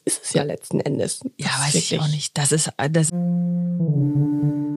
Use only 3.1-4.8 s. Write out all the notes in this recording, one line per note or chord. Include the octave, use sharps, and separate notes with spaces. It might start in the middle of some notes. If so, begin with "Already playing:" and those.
Already playing: F3
E3
D3
C#3 D4
C#3
D3
D3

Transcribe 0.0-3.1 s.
ist es ja letzten Endes. Ja, Das ist weiß ich auch nicht. Das ist, das